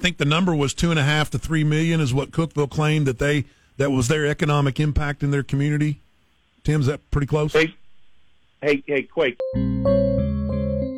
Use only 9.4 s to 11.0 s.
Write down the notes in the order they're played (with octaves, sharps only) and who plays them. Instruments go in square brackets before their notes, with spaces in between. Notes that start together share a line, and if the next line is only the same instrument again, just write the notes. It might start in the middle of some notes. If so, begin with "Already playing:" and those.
Already playing: [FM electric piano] C5
A#1 A#2 G3 C4
A#1 A#2 G3 C4 C#5
D#2 C#3 G#3
D#2 C#3 G#3 C5
C4